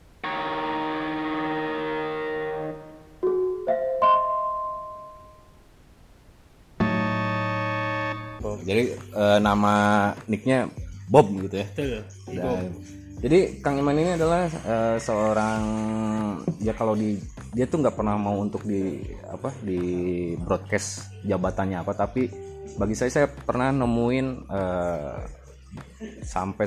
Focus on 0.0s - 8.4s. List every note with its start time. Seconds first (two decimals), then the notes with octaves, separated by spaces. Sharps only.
0.24 D#3 C#5
3.23 F#4 G#4
3.67 C5 E5 F5
4.02 D#5 E5 C6
6.80 A2 F#3 A3 D#4 C#5 A5